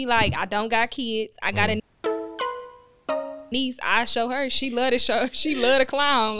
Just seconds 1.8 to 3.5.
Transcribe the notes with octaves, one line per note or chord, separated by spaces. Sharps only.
E4 A4
B4 C6 F#6
C#4 D#5 A#5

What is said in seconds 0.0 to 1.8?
Like, I don't got kids. I got a Mm.